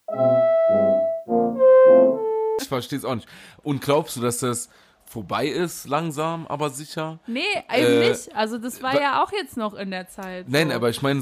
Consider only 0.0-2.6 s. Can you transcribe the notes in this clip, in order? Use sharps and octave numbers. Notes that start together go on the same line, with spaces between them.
B2 G#3 C4 E5
G2 E3 G#3 C4
F2 D3 F3 A#3
C5
E2 C#3 F3 A3 C4
A4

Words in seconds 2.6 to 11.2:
verstehe es auch nicht. Und glaubst du, dass das vorbei ist, langsam, aber sicher? Nee, eben Äh, nicht. Also das war wa- ja auch jetzt noch in der Zeit. Nein, so. aber ich meine